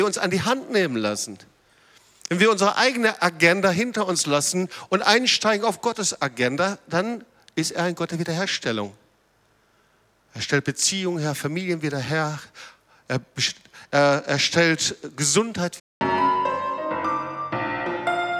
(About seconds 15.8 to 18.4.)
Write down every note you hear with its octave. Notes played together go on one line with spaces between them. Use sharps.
F#2
B5
C5
D#4
F#1
D6
A#1
F3
F5